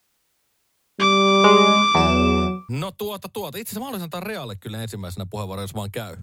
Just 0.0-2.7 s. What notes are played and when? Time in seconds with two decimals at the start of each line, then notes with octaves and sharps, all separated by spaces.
1.00 G3 D6
1.44 G#3
1.95 E2 F#3 E7